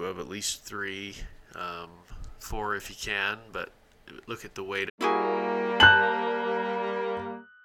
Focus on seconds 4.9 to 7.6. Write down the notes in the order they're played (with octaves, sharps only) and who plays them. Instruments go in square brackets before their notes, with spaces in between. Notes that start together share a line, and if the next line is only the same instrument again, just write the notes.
[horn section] G3 A#3 [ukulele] E4 F#4 G#4
[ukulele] C5 A5 [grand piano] F#6 F#7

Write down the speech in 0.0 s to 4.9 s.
of at least three, um, four if you can. But look at the weight